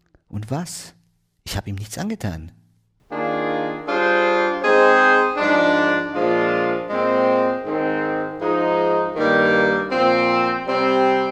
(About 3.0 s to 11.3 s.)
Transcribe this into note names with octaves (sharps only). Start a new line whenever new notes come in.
D#3 A#3 D4 F4 G#4
G3 D4 F4 G#4 C5
G#3 C4 D#4 G#4 C5
G#2 F3 G#3 D4
A#2 F3 G#3 D4 F4
A#2 G#3 C4
G#2 D#3 G#3 C4
G#2 F3 G#3 D#4
G2 D#3 G3 A#3
A#2 F3 C4
C3 G3 C4